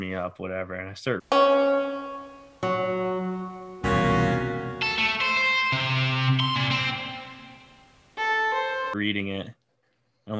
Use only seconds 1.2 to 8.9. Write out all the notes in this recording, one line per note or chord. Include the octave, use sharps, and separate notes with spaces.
C#4
F#3
E1 C2 A#2 A#3 C#4 F#4
A4
A3
C5
C5
C3
C6
A#2
C4
A4
C5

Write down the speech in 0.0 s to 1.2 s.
me up, whatever, and I start